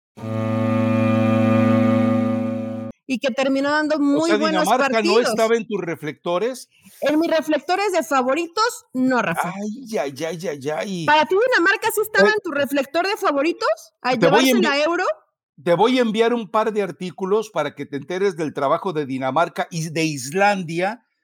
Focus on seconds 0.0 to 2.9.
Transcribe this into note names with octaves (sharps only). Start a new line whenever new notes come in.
A2 B3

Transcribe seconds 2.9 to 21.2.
y que terminó dando muy buenos Dinamarca no estaba en tus reflectores? En mis reflectores de favoritos, no, Rafa. Ay, ay, ay, ay, ay. ¿Para ti Dinamarca sí estaba en tu reflector de favoritos? ¿A llevarse la euro? Te voy a enviar un par de artículos para que te enteres del trabajo de Dinamarca y de Islandia,